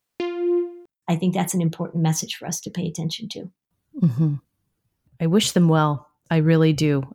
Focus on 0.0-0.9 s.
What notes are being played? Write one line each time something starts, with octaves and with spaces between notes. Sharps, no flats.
F4